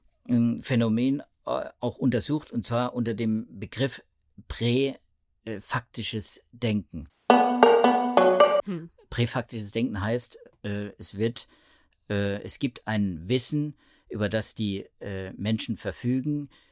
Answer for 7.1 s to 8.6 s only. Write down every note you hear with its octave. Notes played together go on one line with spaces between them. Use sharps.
B3
A#4
B3
F#3
D5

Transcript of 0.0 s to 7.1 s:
äh, Phänomen äh, auch untersucht, und zwar unter dem Begriff präfaktisches Denken.